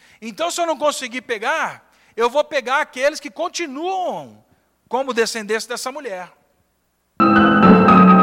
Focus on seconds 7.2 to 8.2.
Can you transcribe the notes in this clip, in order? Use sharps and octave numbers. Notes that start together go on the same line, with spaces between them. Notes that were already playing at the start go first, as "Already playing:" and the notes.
Already playing: G#2 E3 C4 D#6 E6
F#6
F#2 D#3 A3 C4 E6
D#6